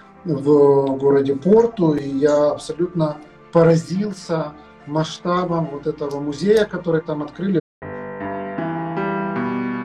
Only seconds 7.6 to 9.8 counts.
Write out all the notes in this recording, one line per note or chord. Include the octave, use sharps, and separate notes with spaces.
G1
G2
E3
G3
B2